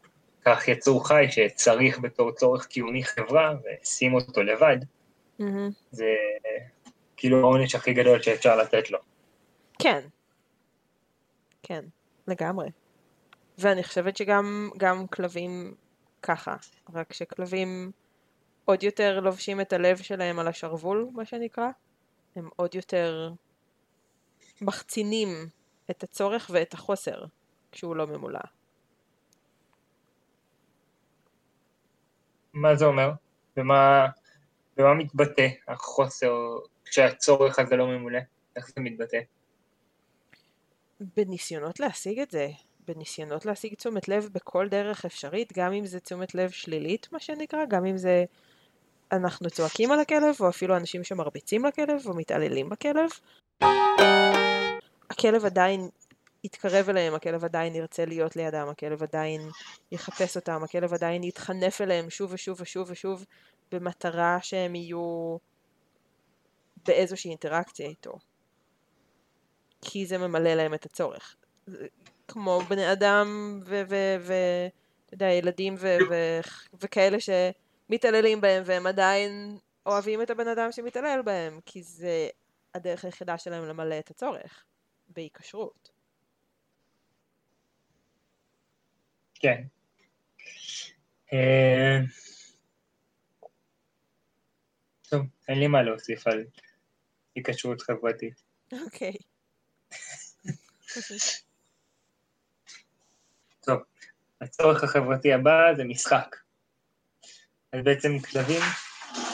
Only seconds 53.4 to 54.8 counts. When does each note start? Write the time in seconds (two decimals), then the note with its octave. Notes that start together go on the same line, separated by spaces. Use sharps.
53.62 G4 G#5 A#5 D#6
53.98 G3 D#5 F#5 G5
54.34 G4 A#4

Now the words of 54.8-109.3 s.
הכלב עדיין יתקרב אליהם, הכלב עדיין ירצה להיות לידם, הכלב עדיין יחפש אותם, הכלב עדיין יתחנף אליהם שוב ושוב ושוב ושוב, במטרה שהם יהיו באיזושהי אינטראקציה איתו. כי זה ממלא להם את הצורך. כמו בני אדם ואתה יודע, ילדים ו- ו- וכאלה שמתעללים בהם והם עדיין אוהבים את הבן אדם שמתעלל בהם, כי זה הדרך היחידה שלהם למלא את הצורך, בהיקשרות. כן. אה, טוב, אין לי מה להוסיף על היקשרות חברתית. אוקיי. טוב, הצורך החברתי הבא זה משחק. אז בעצם כלבים,